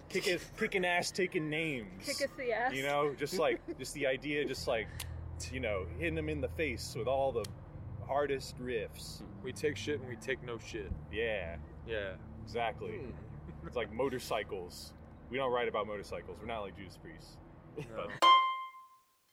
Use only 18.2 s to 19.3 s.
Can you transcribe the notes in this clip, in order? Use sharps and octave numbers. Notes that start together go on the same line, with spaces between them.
C6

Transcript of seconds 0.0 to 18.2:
kicking kicking ass, taking names. Kick the ass. You know, just like just the idea, just like you know, hitting them in the face with all the hardest riffs. We take shit and we take no shit. Yeah, Yeah. exactly. Hmm. It's like motorcycles. We don't write about motorcycles. We're not like Judas Priest. No. But